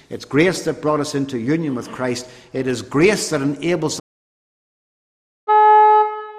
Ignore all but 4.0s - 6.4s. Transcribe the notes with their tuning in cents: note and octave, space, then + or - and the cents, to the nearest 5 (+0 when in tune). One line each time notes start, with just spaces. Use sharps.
G#4 +45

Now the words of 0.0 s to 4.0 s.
It's grace that brought us into union with Christ. It is grace that enables